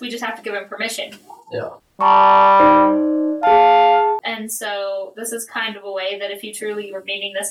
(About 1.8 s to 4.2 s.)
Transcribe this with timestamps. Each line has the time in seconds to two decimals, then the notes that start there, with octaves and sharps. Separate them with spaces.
2.01 G3 A5 A#5 C#6
2.59 D#4 C5 D5
3.43 G#4 F5 A5